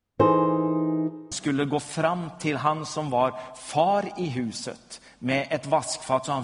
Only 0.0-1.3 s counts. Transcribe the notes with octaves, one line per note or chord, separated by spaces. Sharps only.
E3 D#4 G#4 A4 C5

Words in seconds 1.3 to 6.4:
skulle gå fram till han som var far i huset med ett vaskfat så han